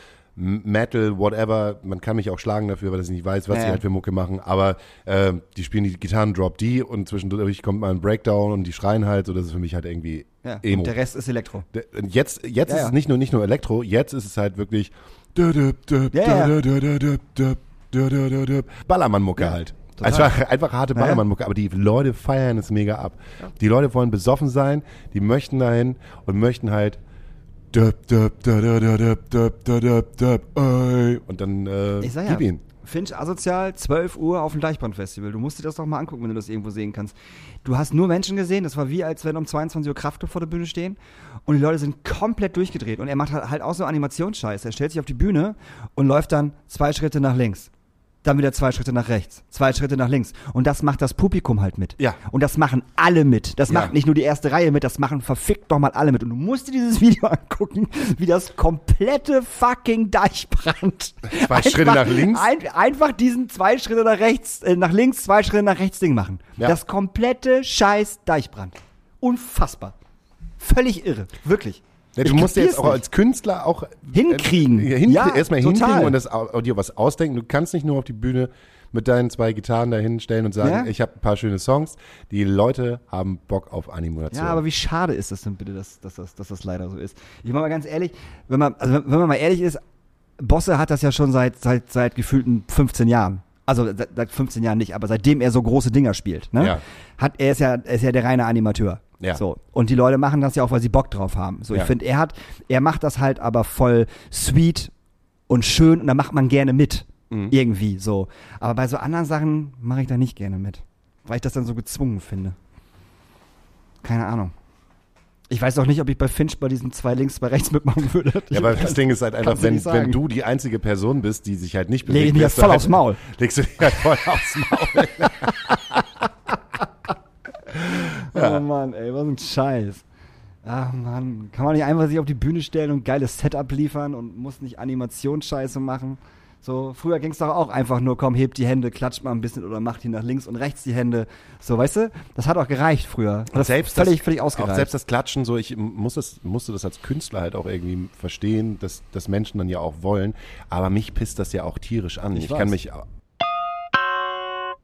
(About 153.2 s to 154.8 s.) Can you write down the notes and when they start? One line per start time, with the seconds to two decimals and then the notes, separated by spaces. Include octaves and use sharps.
153.41 F5 D#6
153.94 F#4 C#5 C6 E6 G6